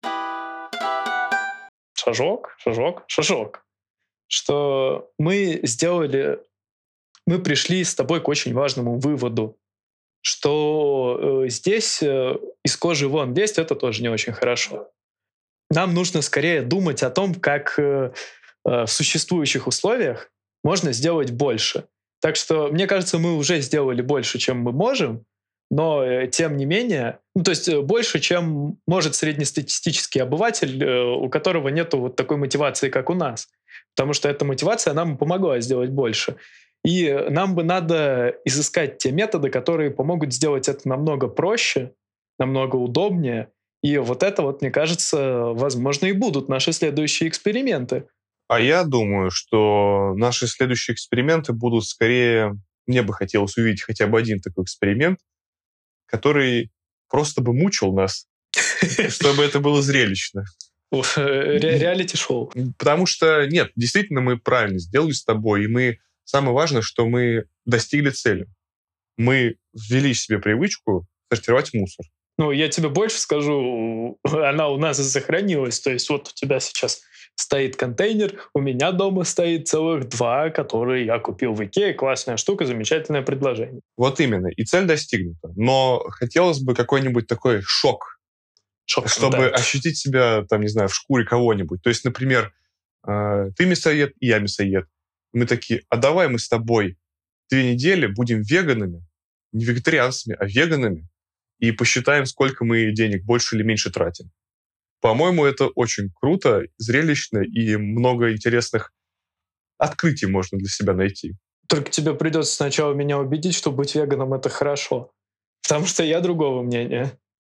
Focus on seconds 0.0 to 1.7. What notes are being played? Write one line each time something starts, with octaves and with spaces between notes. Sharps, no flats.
E4 G4 B4 D#5
F5
E4 G4 B4 E5
F#5
G5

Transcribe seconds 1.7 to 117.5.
шажок, шажок, шажок, что мы сделали, мы пришли с тобой к очень важному выводу что э, здесь э, из кожи вон лезть это тоже не очень хорошо. Нам нужно скорее думать о том, как э, э, в существующих условиях можно сделать больше. Так что, мне кажется, мы уже сделали больше, чем мы можем, но э, тем не менее, ну, то есть э, больше, чем может среднестатистический обыватель, у которого нет вот такой мотивации, как у нас. Потому что эта мотивация нам помогла сделать больше. И нам бы надо изыскать те методы, которые помогут сделать это намного проще, намного удобнее. И вот это вот, мне кажется, возможно, и будут наши следующие эксперименты. А я думаю, что наши следующие эксперименты будут скорее... Мне бы хотелось увидеть хотя бы один такой эксперимент, который просто бы мучил нас, чтобы это было зрелищно. Реалити-шоу. Потому что, нет, действительно, мы правильно сделали с тобой, и мы Самое важное, что мы достигли цели. Мы ввели себе привычку сортировать мусор. Ну, я тебе больше скажу, она у нас сохранилась. То есть вот у тебя сейчас стоит контейнер, у меня дома стоит целых два, которые я купил в Икее. Классная штука, замечательное предложение. Вот именно. И цель достигнута. Но хотелось бы какой-нибудь такой шок, шок чтобы да. ощутить себя, там, не знаю, в шкуре кого-нибудь. То есть, например, э, ты мясоед, и я мясоед мы такие, а давай мы с тобой две недели будем веганами, не вегетарианцами, а веганами, и посчитаем, сколько мы денег больше или меньше тратим. По-моему, это очень круто, зрелищно и много интересных открытий можно для себя найти. Только тебе придется сначала меня убедить, что быть веганом это хорошо. Потому что я другого мнения.